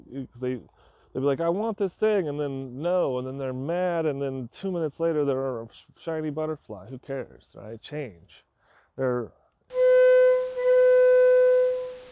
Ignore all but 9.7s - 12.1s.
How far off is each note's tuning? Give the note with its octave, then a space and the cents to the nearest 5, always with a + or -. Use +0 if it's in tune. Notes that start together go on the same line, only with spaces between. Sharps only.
B4 +45
B4 +35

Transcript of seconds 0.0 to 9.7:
they they'll be like, I want this thing, and then no, and then they're mad, and then two minutes later they're a shiny butterfly. Who cares, right? Change. They're